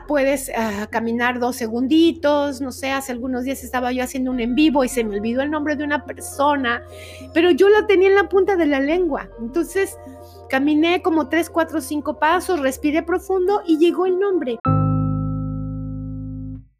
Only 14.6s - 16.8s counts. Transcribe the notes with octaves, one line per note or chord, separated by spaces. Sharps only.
G#1 C4 E6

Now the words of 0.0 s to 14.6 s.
Puedes ah, caminar dos segunditos, no sé, hace algunos días estaba yo haciendo un en vivo y se me olvidó el nombre de una persona, pero yo la tenía en la punta de la lengua. Entonces, Caminé como tres, cuatro, cinco pasos, respiré profundo y llegó el nombre.